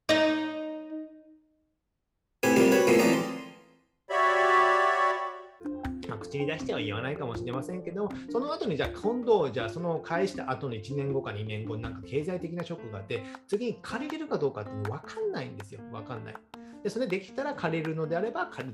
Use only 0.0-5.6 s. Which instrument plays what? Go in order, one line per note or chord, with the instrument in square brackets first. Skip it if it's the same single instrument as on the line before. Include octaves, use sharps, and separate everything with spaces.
[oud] D#4 D#5
[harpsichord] A2 C4 G4 B4 G#5
C3 G3 A#3 C4 F4 G4
F#4 B4 C#5
A2 F3 G#3 A#3 B3
E3 F3 C4 D5 A#5 D#6
C6
[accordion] F#4 G4 C#5 D5 E5 B5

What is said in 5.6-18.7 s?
ま、口に出しては言わないかもしれませんけども、その後にじゃあ今度、じゃあその返した後の1年後か2年後なんか経済的なショックがあって、次に借りれるかどうかって分かんないんですよ。分かんない。で、それできたら借りるのであれば、